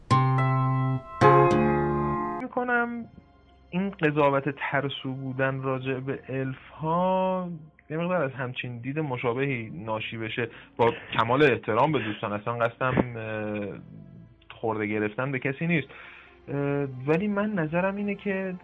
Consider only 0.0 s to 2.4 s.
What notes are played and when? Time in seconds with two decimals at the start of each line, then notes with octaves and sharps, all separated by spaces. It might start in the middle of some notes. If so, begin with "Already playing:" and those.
0.11 C3 C6
0.38 E5
1.21 C#3 F3 G#4
1.51 D2